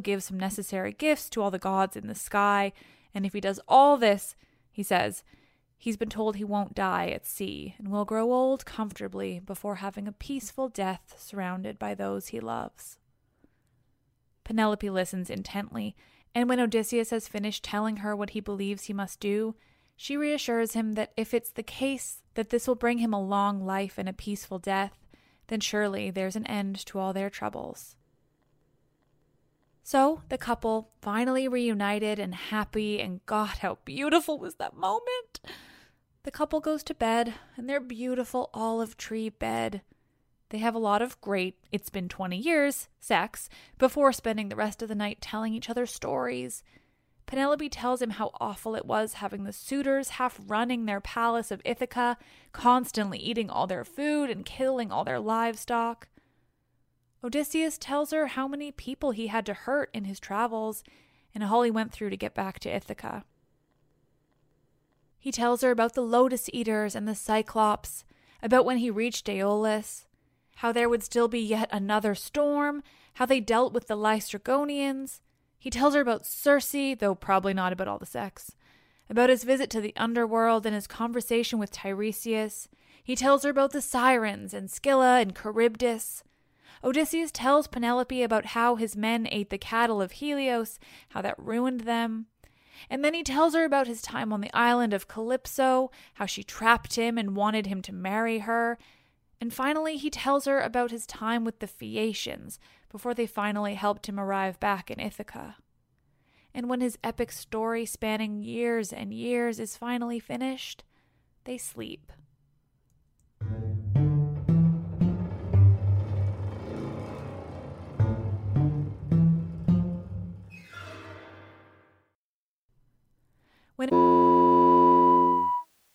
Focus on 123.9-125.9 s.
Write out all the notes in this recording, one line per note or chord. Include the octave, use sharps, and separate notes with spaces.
F2 B5